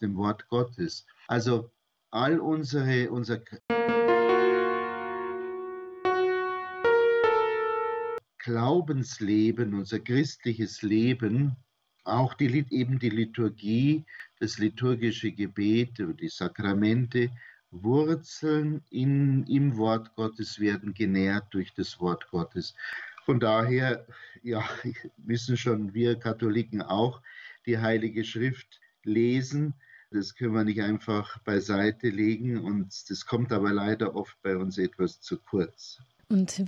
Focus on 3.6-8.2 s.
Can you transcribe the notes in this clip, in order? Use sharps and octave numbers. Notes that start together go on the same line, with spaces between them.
A#3
A#3
F4
F#4
F#4
A#4
A4